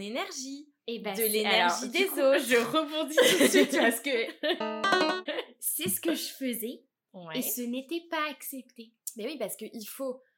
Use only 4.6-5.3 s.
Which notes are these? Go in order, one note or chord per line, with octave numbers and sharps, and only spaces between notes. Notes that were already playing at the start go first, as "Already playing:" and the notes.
Already playing: A3 D#4 A4
G4
F#4
D#4
F#4